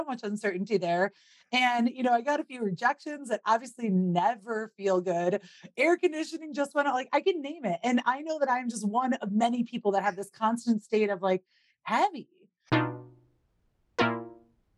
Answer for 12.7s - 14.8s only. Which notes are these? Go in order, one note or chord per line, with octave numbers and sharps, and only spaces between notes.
B2 D4 D#4 F4
A#2 A#3 E4 F4 A#4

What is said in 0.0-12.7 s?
so much uncertainty there. And you know i got a few rejections that obviously never feel good. Air conditioning just went out like i can name it. And i know that i'm just one of many people that have this constant state of like heavy.